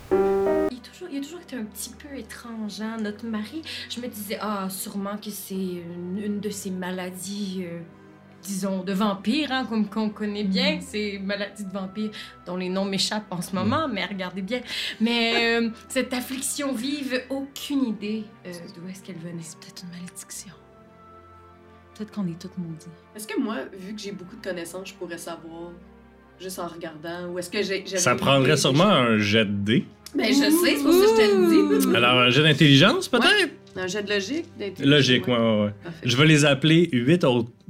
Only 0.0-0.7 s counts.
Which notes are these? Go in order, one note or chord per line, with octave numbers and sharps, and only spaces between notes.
G3
D#4